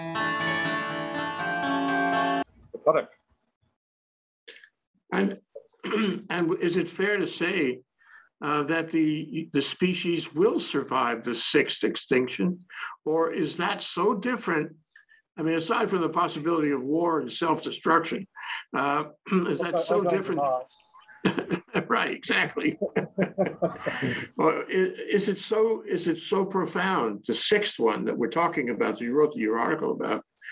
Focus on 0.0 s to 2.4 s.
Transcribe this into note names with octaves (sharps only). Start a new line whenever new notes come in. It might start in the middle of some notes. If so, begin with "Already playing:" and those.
Already playing: E3
A3 D4
E3 D5
C#5
D5
A3 D4
E3
A3 D4
F3 G4
A3 C#4
F3 G4
A3 C#4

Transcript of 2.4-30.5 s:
the product. And and is it fair to say uh, that the the species will survive the sixth extinction, or is that so different? I mean, aside from the possibility of war and self-destruction, uh, is that so different? right, exactly. well, is, is, it so? Is it so profound? The sixth one that we're talking about, that you wrote your article about,